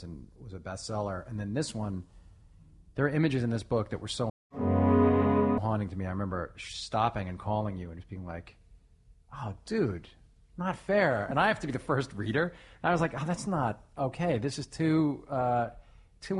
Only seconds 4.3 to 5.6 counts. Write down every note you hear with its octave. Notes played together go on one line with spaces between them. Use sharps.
F#2 C#3 G#3 B3